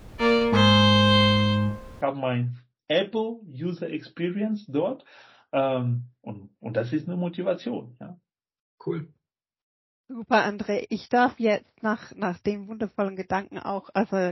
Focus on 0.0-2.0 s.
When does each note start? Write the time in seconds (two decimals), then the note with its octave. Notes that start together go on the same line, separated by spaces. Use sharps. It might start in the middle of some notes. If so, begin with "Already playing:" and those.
0.19 A#3 D5
0.52 G#2 C5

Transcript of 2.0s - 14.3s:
habe mein Apple User Experience dort, ähm, und, und das ist eine Motivation, ja. Cool. Super, André. Ich darf jetzt nach, nach dem wundervollen Gedanken auch also